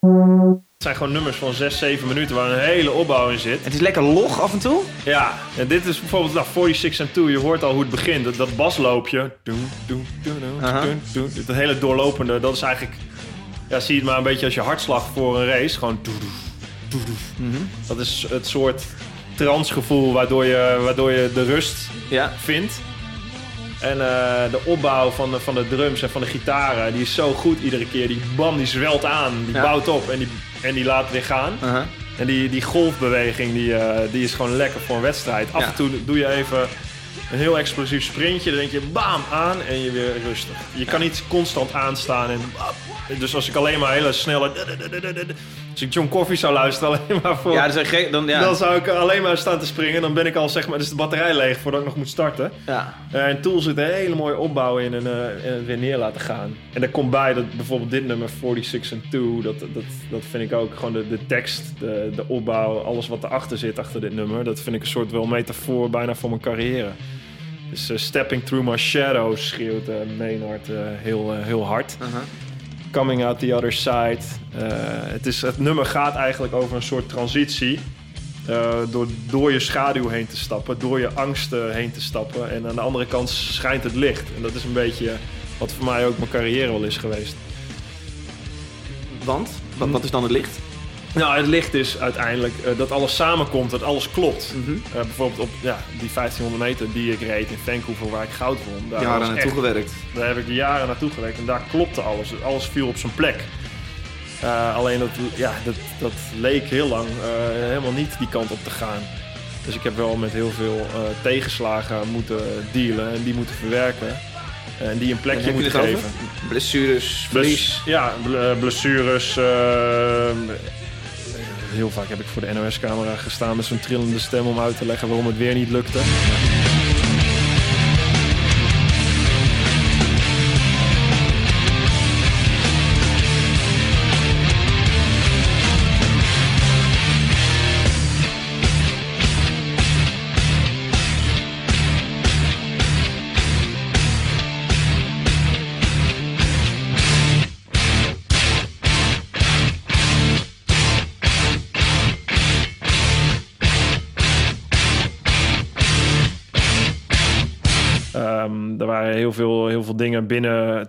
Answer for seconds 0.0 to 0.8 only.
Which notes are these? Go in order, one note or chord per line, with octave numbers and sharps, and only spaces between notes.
F#3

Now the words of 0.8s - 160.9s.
zijn gewoon nummers van 6, 7 minuten waar een hele opbouw in zit. Het is lekker log af en toe. Ja, en dit is bijvoorbeeld nou, 46 and 2. Je hoort al hoe het begint. Dat, dat basloopje. Doen, doen, doen, doen, Aha. doen, doen. Dat hele doorlopende, dat is eigenlijk... Ja, zie je het maar een beetje als je hartslag voor een race. Gewoon... doe, doe, doe, doe. Mhm. Dat is het soort transgevoel waardoor je, waardoor je de rust Ja. vindt. En eh, de opbouw van de, van de drums en van de gitaren, die is zo goed iedere keer. Die bam, die zwelt aan, die Ja. bouwt op en die, en die laat weer gaan. Aha. En die, die golfbeweging, die, eh, die is gewoon lekker voor een wedstrijd. Af Ja. en toe doe je even een heel explosief sprintje. Dan denk je bam aan en je weer rustig. Je kan niet constant aanstaan. En, dus als ik alleen maar hele snelle... Als ik John Coffee zou luisteren alleen maar voor... Ja. Dan, ja. Dan zou ik alleen maar staan te springen. Dan ben ik al, zeg maar, dus de batterij leeg voordat ik nog moet starten. ja. Eh, en Tool zit een hele mooie opbouw in en, eh, en het weer neer laten gaan. En daar komt bij dat bijvoorbeeld dit nummer 46 and 2, dat, dat, dat vind ik ook gewoon de, de tekst, de, de opbouw, alles wat erachter zit achter dit nummer. Dat vind ik een soort wel metafoor bijna voor mijn carrière. Dus eh, Stepping Through My Shadows schreeuwt uh, Maynard heel, heel hard. Uh-huh. Coming Out The Other Side. Eh, het, is, het nummer gaat eigenlijk over een soort transitie. eh, door, door je schaduw heen te stappen, door je angsten heen te stappen. En aan de andere kant schijnt het licht. En dat is een beetje wat voor mij ook mijn carrière wel is geweest. Want? Wat, wat is dan het licht? Nou, het licht is uiteindelijk eh, dat alles samenkomt, dat alles klopt. Mhm. Eh, bijvoorbeeld op ja, die 1500 meter die ik reed in Vancouver, waar ik goud won. Daar, Jaren naartoe echt- gewerkt. daar heb ik jaren naartoe gewerkt en daar klopte alles. Alles viel op zijn plek. Eh, alleen dat, ja, dat, dat leek heel lang helemaal niet die kant op te gaan. Dus ik heb wel met heel veel tegenslagen moeten dealen en die moeten verwerken. En die een En plekje moeten geven. over? Blessures, Bless- verlies. Ja, bl- blessures. Heel vaak heb ik voor de NOS-camera gestaan met zo'n trillende stem om uit te leggen waarom het weer niet lukte. Binnen